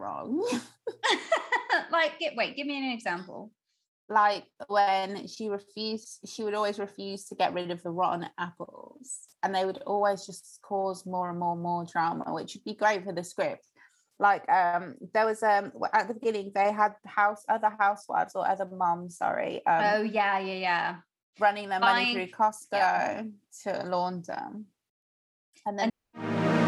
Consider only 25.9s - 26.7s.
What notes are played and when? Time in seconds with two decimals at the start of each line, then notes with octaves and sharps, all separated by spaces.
26.13 A2 E3 G3 A#3 D#4